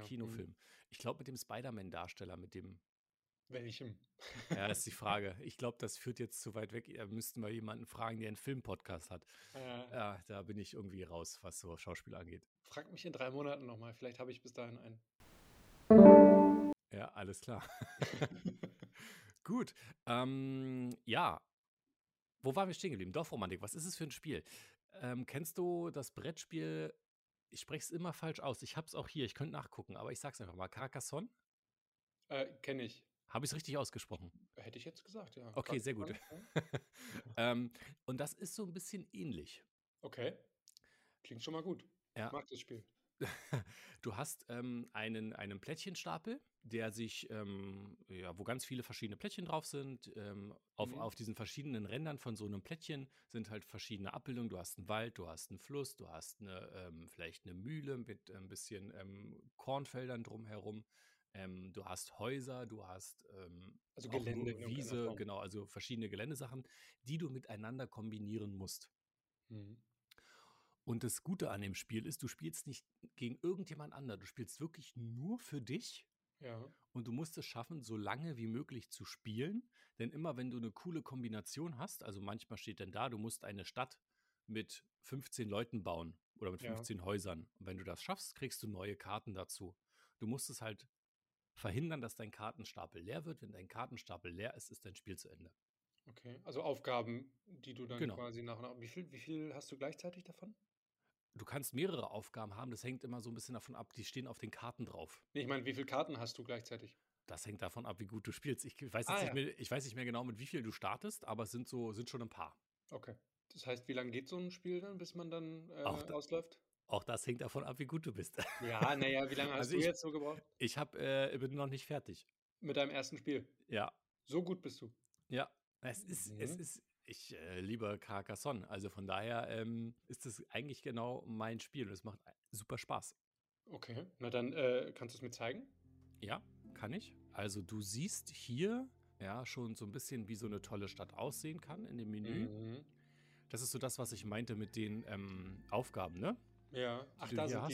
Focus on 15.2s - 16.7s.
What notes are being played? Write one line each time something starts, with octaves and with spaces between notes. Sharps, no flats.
A3
G3
D4